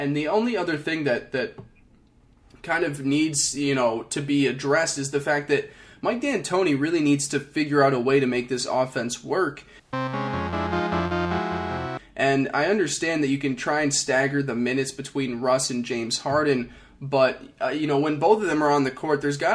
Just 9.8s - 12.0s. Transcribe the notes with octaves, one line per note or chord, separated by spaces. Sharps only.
C3 C4
G#3 C#4
F2 C#4
G#3 D4 E4
F3 D#4 F4
F2 D4 E4
F3 D#4 F4
G#3 E4 F#4
F2
C3